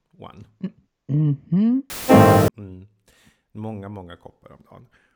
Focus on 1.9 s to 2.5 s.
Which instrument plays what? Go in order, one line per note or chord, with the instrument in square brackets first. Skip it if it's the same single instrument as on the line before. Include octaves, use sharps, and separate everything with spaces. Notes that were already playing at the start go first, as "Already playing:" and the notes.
[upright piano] A1 G2 D#3 A3 D#4 [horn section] C4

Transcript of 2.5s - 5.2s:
Mm. Många, många koppar om dagen.